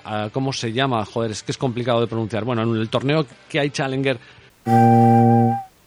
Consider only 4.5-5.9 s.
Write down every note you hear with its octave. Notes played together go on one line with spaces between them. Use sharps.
A#2 G5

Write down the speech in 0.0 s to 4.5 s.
Uh, ¿Cómo se llama? Joder, es que es complicado de pronunciar. Bueno, en el torneo que hay Challenger